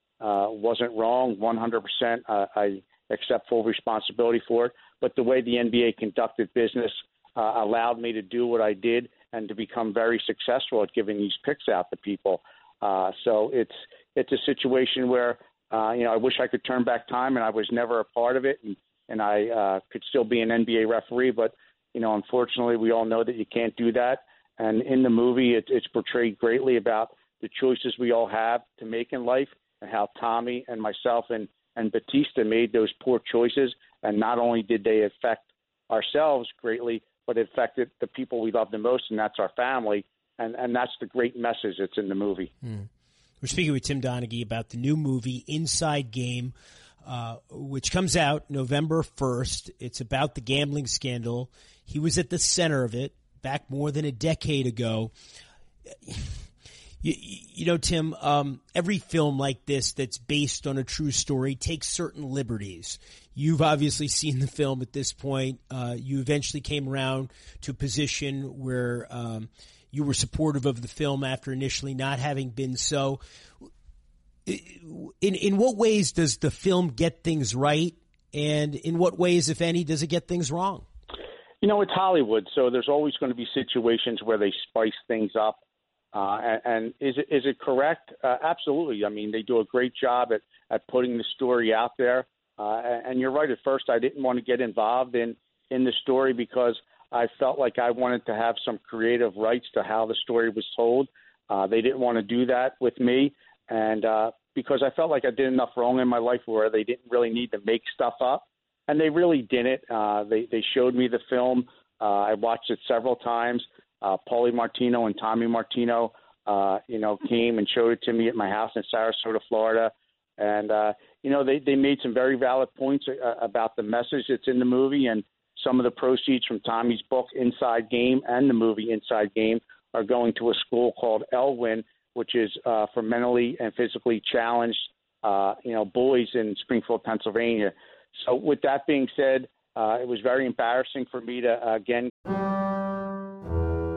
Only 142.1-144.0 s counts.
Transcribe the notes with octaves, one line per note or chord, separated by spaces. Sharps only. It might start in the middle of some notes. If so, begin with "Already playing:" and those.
G3
E2